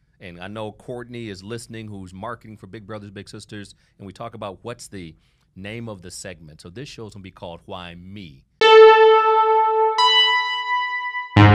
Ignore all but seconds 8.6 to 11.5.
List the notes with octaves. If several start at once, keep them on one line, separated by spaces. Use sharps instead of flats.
A4
B5
G#2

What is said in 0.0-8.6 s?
And I know Courtney is listening, who's marketing for Big Brothers Big Sisters, and we talk about what's the name of the segment. So this show's going to be called Why Me